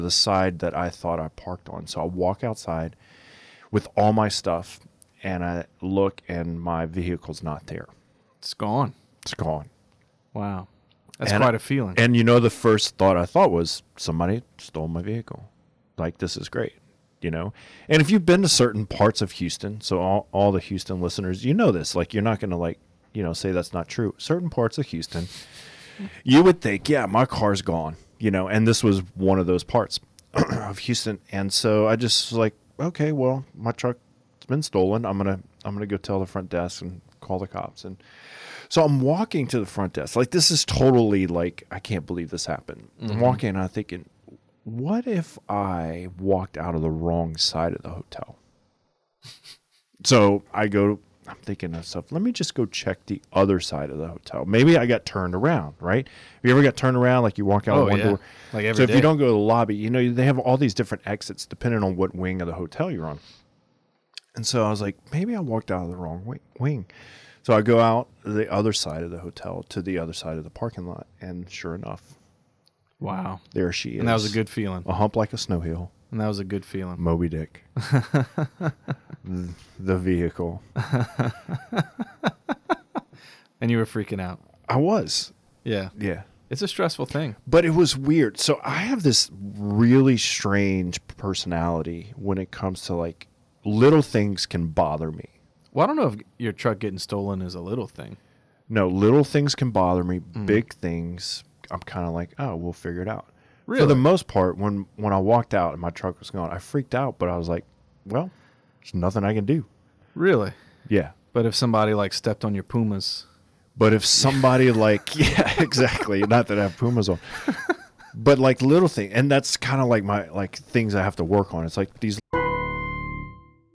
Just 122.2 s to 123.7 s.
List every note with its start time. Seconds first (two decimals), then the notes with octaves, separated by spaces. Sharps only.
122.33 D1 E4 B4 C6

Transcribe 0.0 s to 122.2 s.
the side that I thought I parked on. So I walk outside with all my stuff and I look and my vehicle's not there. It's gone. It's gone. Wow. That's And- quite a feeling. And you know, the first thought I thought was somebody stole my vehicle. Like this is great, you know. And if you've been to certain parts of Houston, so all, all the Houston listeners, you know this. Like you're not going to like you know say that's not true. Certain parts of Houston, you would think, yeah, my car's gone, you know. And this was one of those parts of Houston. And so I just was like, okay, well, my truck's been stolen. I'm gonna I'm gonna go tell the front desk and call the cops and. So I'm walking to the front desk. Like this is totally like I can't believe this happened. I'm mm-hmm. walking and I'm thinking, what if I walked out of the wrong side of the hotel? so I go I'm thinking to myself, let me just go check the other side of the hotel. Maybe I got turned around, right? Have you ever got turned around like you walk out Oh, of one yeah. door? Like every so if you don't go to the lobby, you know, they have all these different exits depending on what wing of the hotel you're on. And so I was like, maybe I walked out of the wrong wing. So I go out the other side of the hotel to the other side of the parking lot, and sure enough, wow. there she is. And that was a good feeling. a hump like a snow hill, And that was a good feeling. Moby Dick, the, vehicle. And you were freaking out. I was, Yeah. yeah, It's a stressful thing. but it was weird. So I have this really strange personality when it comes to like little things can bother me. Well, I don't know if your truck getting stolen is a little thing. No, little things can bother me. Mm. Big things, I'm kind of like, oh, we'll figure it out. For the most part, when when I walked out and my truck was gone, I freaked out, but I was like, well, there's nothing I can do. Really? Yeah. But if somebody like stepped on your Pumas, But if somebody like, yeah, exactly. Not that I have Pumas on, but like little thing, and that's kind of like my like things I have to work on. It's like these